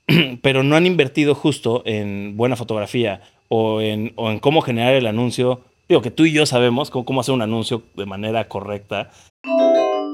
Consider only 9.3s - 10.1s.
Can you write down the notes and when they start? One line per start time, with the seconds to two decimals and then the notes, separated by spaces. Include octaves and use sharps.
9.44 C4 D4 E5 B5
9.57 E4 G4 G#4 C5 E5 F#5
9.75 G4 A4 C5 D#5 F#5 C6
9.93 D4